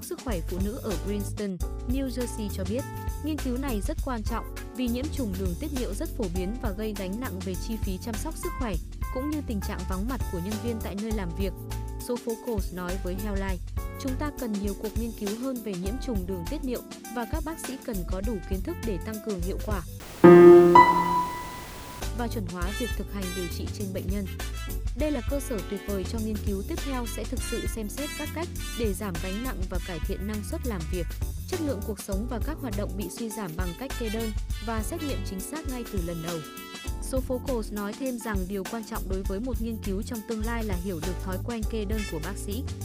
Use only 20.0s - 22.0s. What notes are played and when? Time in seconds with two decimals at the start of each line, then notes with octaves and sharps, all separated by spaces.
20.24 F3
20.75 B5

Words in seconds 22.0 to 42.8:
và chuẩn hóa việc thực hành điều trị trên bệnh nhân. Đây là cơ sở tuyệt vời cho nghiên cứu tiếp theo sẽ thực sự xem xét các cách để giảm gánh nặng và cải thiện năng suất làm việc, chất lượng cuộc sống và các hoạt động bị suy giảm bằng cách kê đơn và xét nghiệm chính xác ngay từ lần đầu. Sophocles nói thêm rằng điều quan trọng đối với một nghiên cứu trong tương lai là hiểu được thói quen kê đơn của bác sĩ